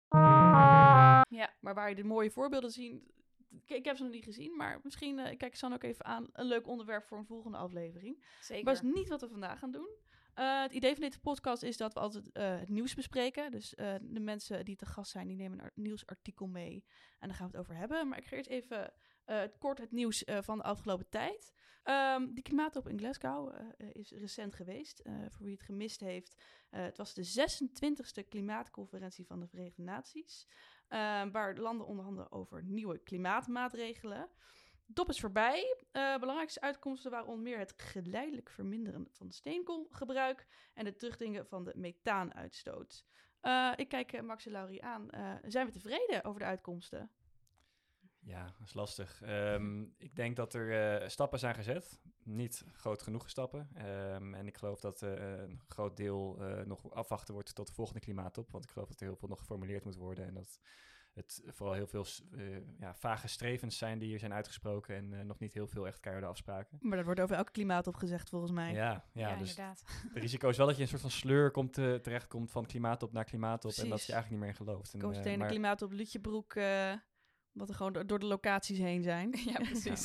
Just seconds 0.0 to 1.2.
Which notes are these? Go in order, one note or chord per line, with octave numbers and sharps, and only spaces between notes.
D#3 D#4
C#3
F3
D#3 C#4
C#3
D#3
C#3
C3 C4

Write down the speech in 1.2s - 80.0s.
Ja. Maar waar je de mooie voorbeelden ziet. Ik, heb ze nog niet gezien, maar misschien kijk ik San ook even aan. Een leuk onderwerp voor een volgende aflevering. Zeker. Maar dat is niet wat we vandaag gaan doen. Eh, het idee van deze podcast is dat we altijd eh, het nieuws bespreken. Dus eh, de mensen die te gast zijn, die nemen een ar- nieuwsartikel mee. En daar gaan we het over hebben. Maar ik ga eerst even kort het nieuws van de afgelopen tijd. Ehm die klimaattop in Glasgow is recent geweest. Voor wie het gemist heeft. het was de 26e klimaatconferentie van de Verenigde Naties. eh, waar de landen onderhandelen over nieuwe klimaatmaatregelen. Top is voorbij. Eh, belangrijkste uitkomsten waren onder meer het geleidelijk verminderen van steenkoolgebruik en het terugdringen van de methaanuitstoot. Eh, ik kijk eh, Max en Laurie aan. Zijn we tevreden over de uitkomsten? Ja, dat is lastig. Ehm, ik denk dat er stappen zijn gezet. Niet groot genoeg stappen. Ehm, en ik geloof dat een groot deel nog afwachten wordt tot de volgende klimaattop. Want ik geloof dat er heel veel nog geformuleerd moet worden. En dat het vooral heel veel eh, ja, vage strevens zijn die hier zijn uitgesproken. En eh, nog niet heel veel echt keiharde afspraken. Maar dat wordt over elke klimaattop gezegd volgens mij. Ja, ja, ja, dus inderdaad. het risico is wel dat je in een soort van sleur komt, eh, terechtkomt van klimaattop naar klimaattop. En dat Precies. je eigenlijk niet meer in gelooft. En, Komt eh, meteen maar- de klimaattop Lutjebroek, eh wat er gewoon door, de locaties heen zijn. ja, precies.